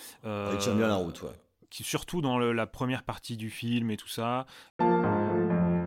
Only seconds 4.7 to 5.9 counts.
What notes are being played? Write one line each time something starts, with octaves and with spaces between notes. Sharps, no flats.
F3 A#3 A5
G#2
F3 A3
F2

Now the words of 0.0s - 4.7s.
Il tient bien la route, ouais. Qui, surtout dans le- la première partie du film et tout ça.